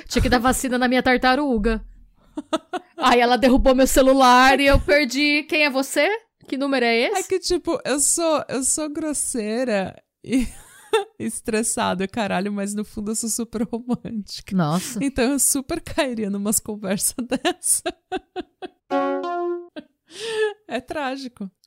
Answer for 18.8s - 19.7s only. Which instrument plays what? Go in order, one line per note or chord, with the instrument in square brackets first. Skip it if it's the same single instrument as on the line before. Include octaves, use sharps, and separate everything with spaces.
[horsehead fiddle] C#4 [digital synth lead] F#4
[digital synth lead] F4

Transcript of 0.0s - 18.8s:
Tinha que dar vacina na minha tartaruga. Aí ela derrubou meu celular e eu perdi. Quem é você? Que número é É esse? que, tipo, eu sou, eu sou grosseira e estressada, caralho, mas no fundo eu sou super romântica. Nossa. Então eu super cairia numas conversas dessa.